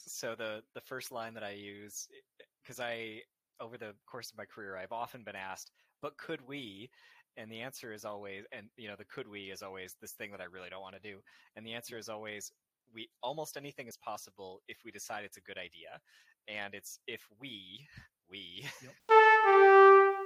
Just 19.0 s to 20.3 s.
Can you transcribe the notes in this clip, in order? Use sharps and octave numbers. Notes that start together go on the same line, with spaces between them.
A4
G4